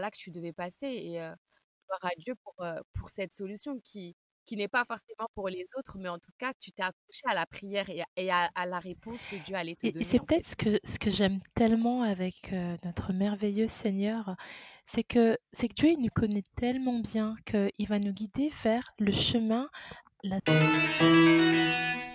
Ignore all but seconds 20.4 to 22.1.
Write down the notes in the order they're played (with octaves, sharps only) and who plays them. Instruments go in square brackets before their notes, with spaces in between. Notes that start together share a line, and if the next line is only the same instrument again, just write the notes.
[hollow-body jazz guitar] D#3 [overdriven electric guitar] B4
[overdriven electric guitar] A4
E4
D#4
[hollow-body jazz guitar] E3 [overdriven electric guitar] E4
[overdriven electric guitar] E4
D#4
F#4
B3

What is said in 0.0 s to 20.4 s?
là que tu devais passer. Et gloire à Dieu pour, pour cette solution qui, qui n'est pas forcément pour les autres, mais en tout cas, tu t'es accroché à la prière et, à, et à, à la réponse que Dieu allait te Et, et donner c'est peut-être ce que, ce que j'aime tellement avec euh, notre merveilleux Seigneur, c'est que, c'est que Dieu il nous connaît tellement bien qu'il va nous guider vers le chemin la